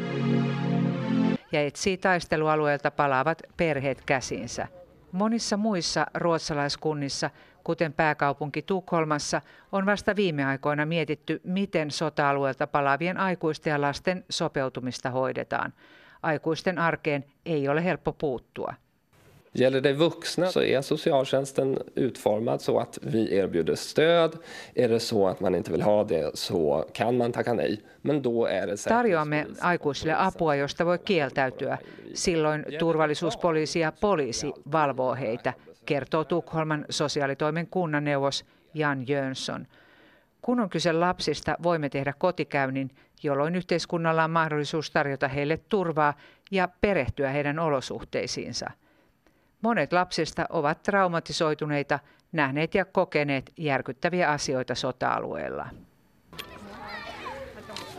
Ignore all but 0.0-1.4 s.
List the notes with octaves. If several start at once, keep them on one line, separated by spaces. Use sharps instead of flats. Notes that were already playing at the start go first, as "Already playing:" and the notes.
Already playing: C#3 F3 A#3 G#4
C3 F3 A3 C4 A4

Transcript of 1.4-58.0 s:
ja etsii taistelualueelta palaavat perheet käsinsä. Monissa muissa ruotsalaiskunnissa, kuten pääkaupunki Tukholmassa, on vasta viime aikoina mietitty, miten sota-alueelta palaavien aikuisten ja lasten sopeutumista hoidetaan. Aikuisten arkeen ei ole helppo puuttua. Gäller det vuxna så är socialtjänsten utformad så att vi erbjuder stöd. Är det så att man inte vill ha det så kan man tacka nej. Men då är det Tarjoamme aikuisille apua, josta voi kieltäytyä. Silloin turvallisuuspoliisi ja poliisi valvoo heitä, kertoo Tukholman sosiaalitoimen kunnanneuvos Jan Jönsson. Kun on kyse lapsista, voimme tehdä kotikäynnin, jolloin yhteiskunnalla on mahdollisuus tarjota heille turvaa ja perehtyä heidän olosuhteisiinsa– Monet lapsista ovat traumatisoituneita, nähneet ja kokeneet järkyttäviä asioita sota-alueella.